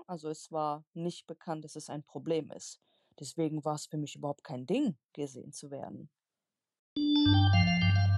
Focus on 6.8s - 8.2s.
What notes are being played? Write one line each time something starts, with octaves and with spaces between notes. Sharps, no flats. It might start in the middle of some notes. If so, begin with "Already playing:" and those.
D4
A5
G2
G5
F3 F5
F5
G2 G5
F5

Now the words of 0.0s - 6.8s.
Also es war nicht bekannt, dass es ein Problem ist. Deswegen war es für mich überhaupt kein Ding, gesehen zu werden.